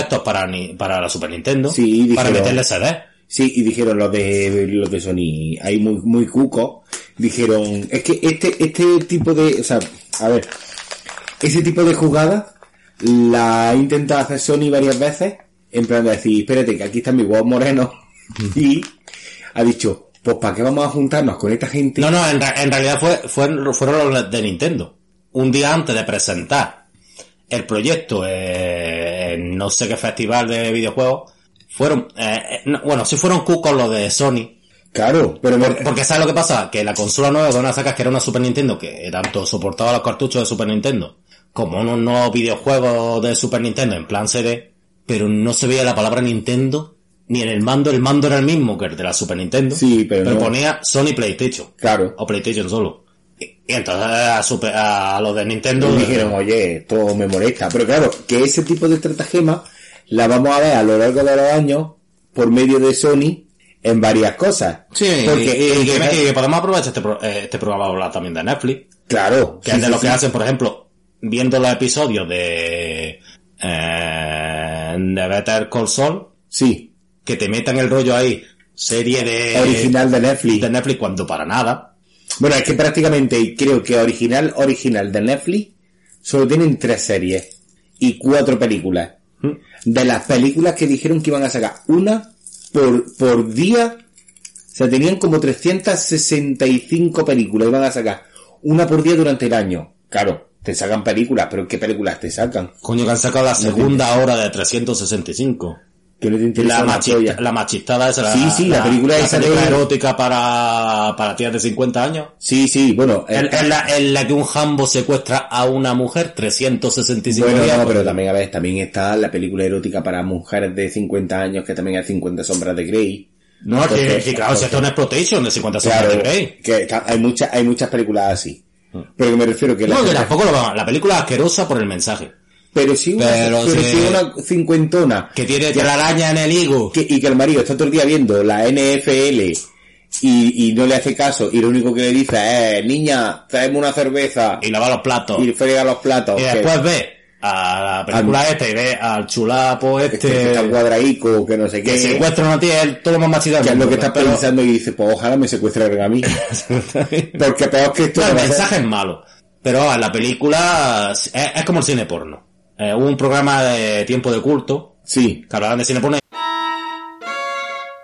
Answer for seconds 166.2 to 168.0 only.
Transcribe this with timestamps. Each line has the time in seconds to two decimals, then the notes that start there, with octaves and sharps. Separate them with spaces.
166.33 E4 A#5
167.23 C#5 F5